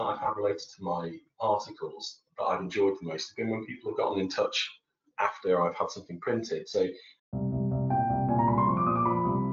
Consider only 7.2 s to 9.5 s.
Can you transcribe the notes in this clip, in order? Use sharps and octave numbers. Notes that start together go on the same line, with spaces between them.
C2
C2
C2
A#2 G5
C2
A#2 G#5
A#5
C2 B5
C6
F3 C#6
D6
A#2 D#6
D6
F3 B5
C2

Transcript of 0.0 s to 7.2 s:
I've had related to my articles that I've enjoyed the most have been when people have gotten in touch after I've had something printed. So